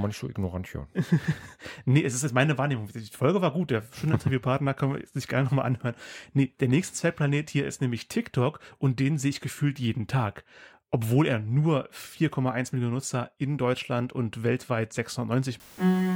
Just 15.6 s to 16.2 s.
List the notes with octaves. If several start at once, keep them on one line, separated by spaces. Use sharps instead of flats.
F#3